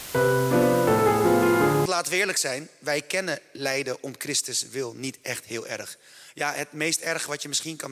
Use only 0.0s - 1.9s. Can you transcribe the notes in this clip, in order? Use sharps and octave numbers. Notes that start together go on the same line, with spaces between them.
C3 B4
F3 B3 D4
A2 A4
A4
G#4
F3 B3 F4
F4
F4
D3 G#4